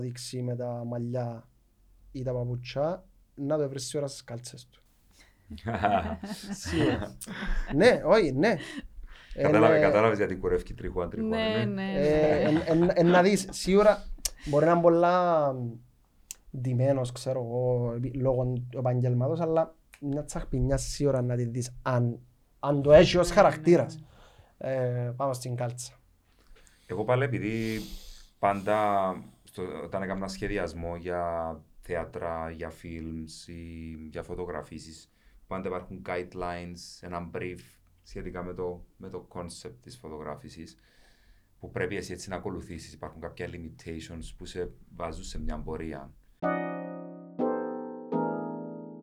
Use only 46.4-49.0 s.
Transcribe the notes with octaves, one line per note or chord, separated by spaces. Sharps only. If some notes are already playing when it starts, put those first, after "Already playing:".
F3 C#4 D#4 D5 D#5 F#5
B3 D#4 G4 A4 C5
E3 A3 B3 D4 G#4 A#4